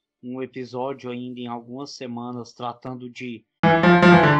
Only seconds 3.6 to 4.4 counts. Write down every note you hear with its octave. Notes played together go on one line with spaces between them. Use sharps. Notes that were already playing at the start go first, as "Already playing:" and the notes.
E3
F3
F3
E3
D3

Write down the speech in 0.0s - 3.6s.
um episódio ainda em algumas semanas tratando de